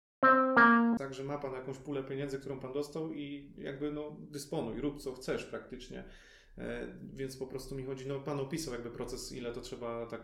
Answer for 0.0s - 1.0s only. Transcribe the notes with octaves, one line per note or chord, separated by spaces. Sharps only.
C4
A#3